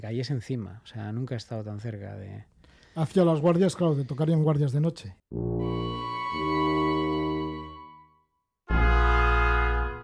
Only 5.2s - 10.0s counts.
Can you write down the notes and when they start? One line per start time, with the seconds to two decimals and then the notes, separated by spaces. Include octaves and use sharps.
5.31 A#1
5.64 B5 C#6
6.33 D#2
8.70 A#1 B3 F4 G#4